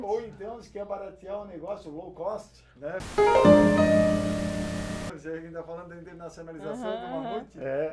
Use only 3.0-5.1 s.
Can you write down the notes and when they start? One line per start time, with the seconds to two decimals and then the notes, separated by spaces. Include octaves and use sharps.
3.18 G#4
3.26 A#4
3.35 C5
3.44 G2 F3 G#3 D4 D5
3.78 D#5